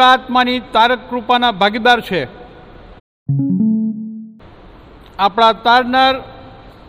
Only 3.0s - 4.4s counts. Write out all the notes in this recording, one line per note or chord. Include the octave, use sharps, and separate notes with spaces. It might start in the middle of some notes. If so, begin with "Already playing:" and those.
C#3
C#4
F#3
A3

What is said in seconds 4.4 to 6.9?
આપણા તારનાર